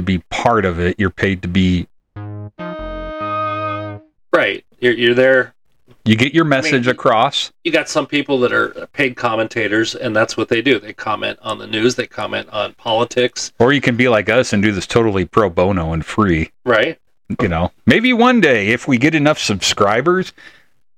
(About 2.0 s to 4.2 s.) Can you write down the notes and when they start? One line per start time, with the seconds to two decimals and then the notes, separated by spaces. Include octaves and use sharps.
2.16 G#2
2.59 F3 D#4
2.79 F1
3.20 G#2 D#6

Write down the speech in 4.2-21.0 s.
right. You're you're there. You get your message mean, across. You got some people that are paid commentators, and that's what they do. They comment on the news. They comment on politics. Or you can be like us and do this totally pro bono and free. Right. You know, maybe one day if we get enough subscribers,